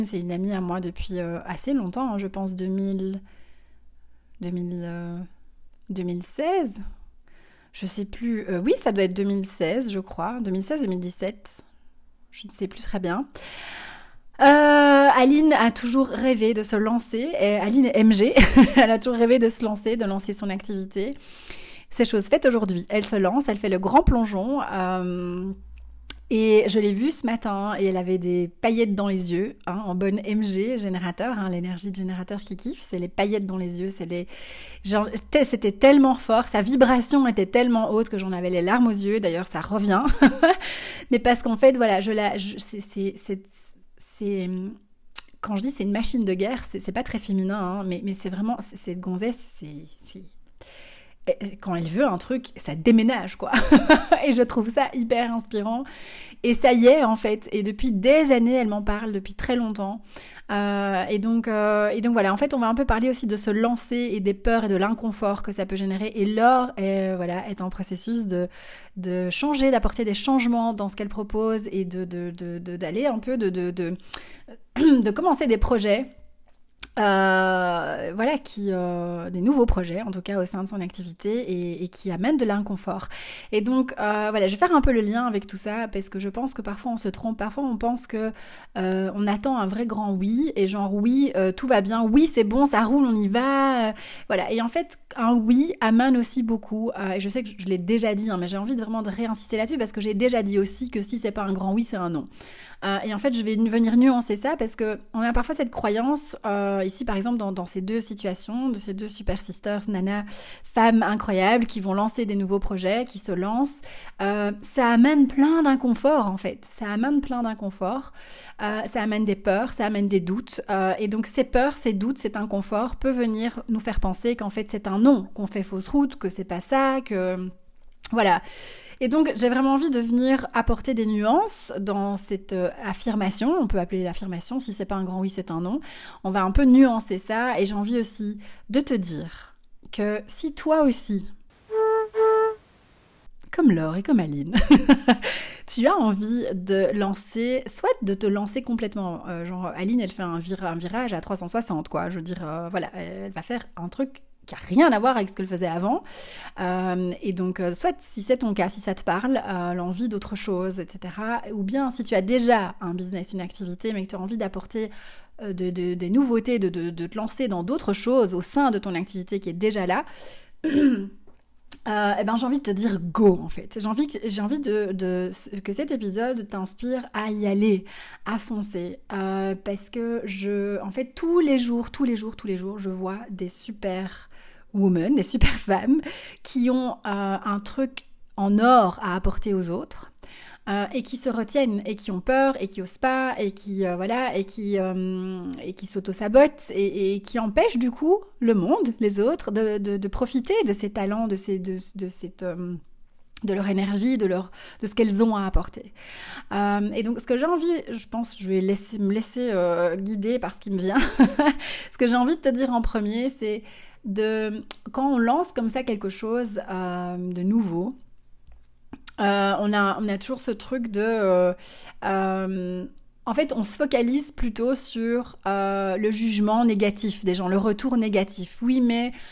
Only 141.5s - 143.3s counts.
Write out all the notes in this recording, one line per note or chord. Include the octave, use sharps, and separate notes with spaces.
A4
A4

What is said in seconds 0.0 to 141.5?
c'est une amie à moi depuis assez longtemps, hein, je pense 2000, 2000 2016. Je sais plus. oui, ça doit être 2016, je crois, 2016-2017. Je ne sais plus très bien. Euh, Aline a toujours rêvé de se lancer. Et Aline MG. elle a toujours rêvé de se lancer, de lancer son activité. C'est chose faite aujourd'hui. Elle se lance, elle fait le grand plongeon. Euh, et je l'ai vue ce matin et elle avait des paillettes dans les yeux, hein, en bonne MG générateur, hein, l'énergie de générateur qui kiffe, c'est les paillettes dans les yeux, c'est les, c'était tellement fort, sa vibration était tellement haute que j'en avais les larmes aux yeux. D'ailleurs, ça revient, mais parce qu'en fait, voilà, je la, c'est, c'est quand je dis c'est une machine de guerre, c'est pas très féminin, hein, mais, mais c'est vraiment, cette gonzesse, c'est quand elle veut un truc, ça déménage quoi. et je trouve ça hyper inspirant. Et ça y est en fait. Et depuis des années, elle m'en parle depuis très longtemps. Euh, et donc, euh, et donc voilà. En fait, on va un peu parler aussi de se lancer et des peurs et de l'inconfort que ça peut générer. Et Laure est voilà est en processus de de changer, d'apporter des changements dans ce qu'elle propose et de d'aller un peu de de, de, de commencer des projets euh, voilà, qui euh, des nouveaux projets en tout cas au sein de son activité et, qui amènent de l'inconfort. Et donc euh, voilà, je vais faire un peu le lien avec tout ça parce que je pense que parfois on se trompe, parfois on pense que on attend un vrai grand oui et genre oui tout va bien, oui c'est bon, ça roule, on y va, voilà. Et en fait un oui amène aussi beaucoup. et je sais que je l'ai déjà dit, hein, mais j'ai envie de vraiment de réinsister là-dessus parce que j'ai déjà dit aussi que si c'est pas un grand oui, c'est un non. Et en fait je vais venir nuancer ça parce que on a parfois cette croyance ici par exemple dans, ces deux situations, de ces deux super sisters, nana, femmes incroyables qui vont lancer des nouveaux projets, qui se lancent, euh, ça amène plein d'inconfort en fait. Ça amène plein d'inconfort, euh, ça amène des peurs, ça amène des doutes. Euh, et donc ces peurs, ces doutes, cet inconfort peut venir nous faire penser qu'en fait c'est un non, qu'on fait fausse route, que c'est pas ça, que voilà. Et donc j'ai vraiment envie de venir apporter des nuances dans cette euh, affirmation. On peut appeler l'affirmation, si c'est pas un grand oui, c'est un non. On va un peu nuancer ça et j'ai envie aussi de te dire que si toi aussi,